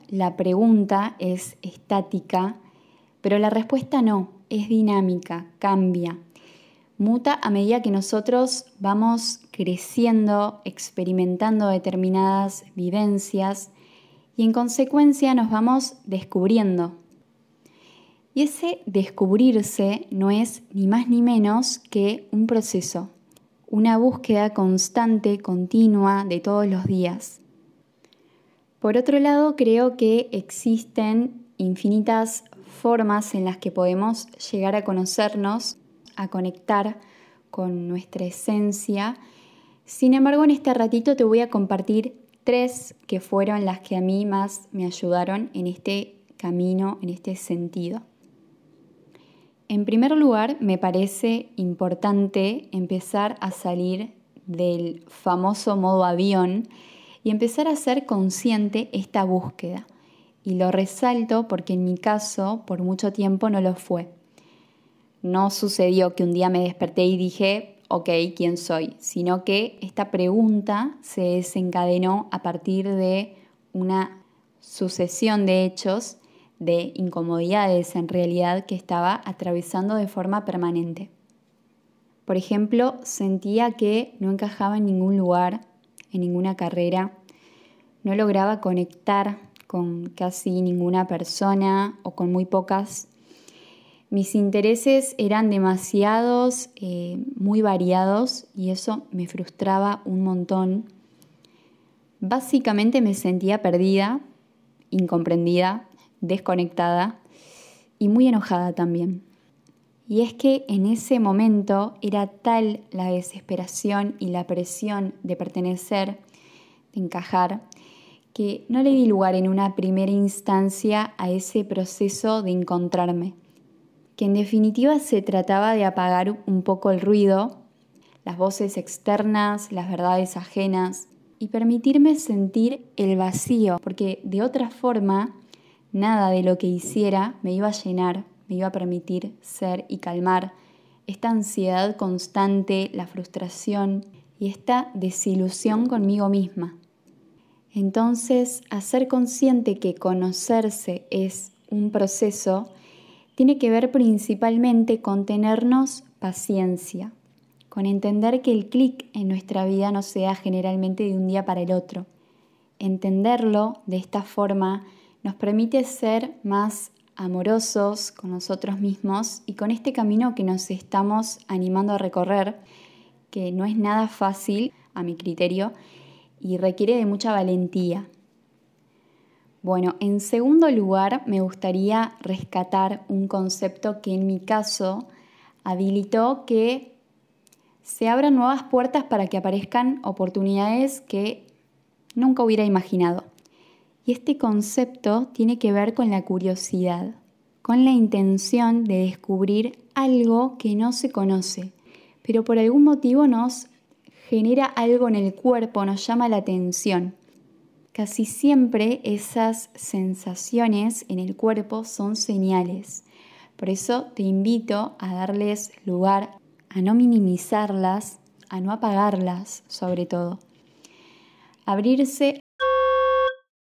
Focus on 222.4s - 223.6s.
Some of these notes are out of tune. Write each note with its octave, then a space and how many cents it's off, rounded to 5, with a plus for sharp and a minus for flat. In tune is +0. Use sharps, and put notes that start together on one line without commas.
C5 -10 C#6 +0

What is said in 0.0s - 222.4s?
la pregunta es estática, pero la respuesta no es dinámica, cambia, muta a medida que nosotros vamos creciendo, experimentando determinadas vivencias y en consecuencia nos vamos descubriendo. Y ese descubrirse no es ni más ni menos que un proceso, una búsqueda constante, continua de todos los días. Por otro lado, creo que existen infinitas formas en las que podemos llegar a conocernos, a conectar con nuestra esencia. Sin embargo, en este ratito te voy a compartir tres que fueron las que a mí más me ayudaron en este camino, en este sentido. En primer lugar, me parece importante empezar a salir del famoso modo avión y empezar a ser consciente esta búsqueda y lo resalto porque en mi caso por mucho tiempo no lo fue. No sucedió que un día me desperté y dije, ok, ¿quién soy? Sino que esta pregunta se desencadenó a partir de una sucesión de hechos, de incomodidades en realidad que estaba atravesando de forma permanente. Por ejemplo, sentía que no encajaba en ningún lugar, en ninguna carrera, no lograba conectar con casi ninguna persona o con muy pocas. Mis intereses eran demasiados, eh, muy variados y eso me frustraba un montón. Básicamente me sentía perdida, incomprendida, desconectada y muy enojada también. Y es que en ese momento era tal la desesperación y la presión de pertenecer, de encajar, que no le di lugar en una primera instancia a ese proceso de encontrarme, que en definitiva se trataba de apagar un poco el ruido, las voces externas, las verdades ajenas, y permitirme sentir el vacío, porque de otra forma nada de lo que hiciera me iba a llenar me iba a permitir ser y calmar esta ansiedad constante, la frustración y esta desilusión conmigo misma. Entonces, hacer consciente que conocerse es un proceso tiene que ver principalmente con tenernos paciencia, con entender que el clic en nuestra vida no se da generalmente de un día para el otro. Entenderlo de esta forma nos permite ser más amorosos con nosotros mismos y con este camino que nos estamos animando a recorrer, que no es nada fácil a mi criterio y requiere de mucha valentía. Bueno, en segundo lugar me gustaría rescatar un concepto que en mi caso habilitó que se abran nuevas puertas para que aparezcan oportunidades que nunca hubiera imaginado. Y este concepto tiene que ver con la curiosidad, con la intención de descubrir algo que no se conoce, pero por algún motivo nos genera algo en el cuerpo, nos llama la atención. Casi siempre esas sensaciones en el cuerpo son señales. Por eso te invito a darles lugar, a no minimizarlas, a no apagarlas sobre todo. Abrirse